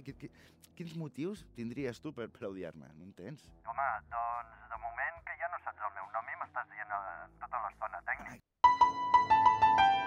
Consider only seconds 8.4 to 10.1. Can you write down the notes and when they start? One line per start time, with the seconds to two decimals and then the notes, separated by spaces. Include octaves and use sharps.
8.64 B5
8.81 B5
9.14 B5
9.30 A5
9.46 B5
9.62 A5
9.78 G5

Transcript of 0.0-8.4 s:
Qui, qui, quins motius tindries tu per, per odiar-me? No en tens? Home, doncs, de moment m'estàs dient eh, tota l'estona Ai, tècnic.